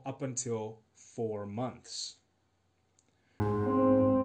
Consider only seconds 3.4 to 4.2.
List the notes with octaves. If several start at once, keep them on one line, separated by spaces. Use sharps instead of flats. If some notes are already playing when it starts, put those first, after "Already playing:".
Already playing: G#2
C4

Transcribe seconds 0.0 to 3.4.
up until four months.